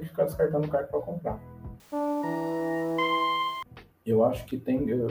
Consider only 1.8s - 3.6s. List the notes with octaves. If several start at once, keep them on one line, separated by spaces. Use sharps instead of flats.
D4
E3 A#5
C6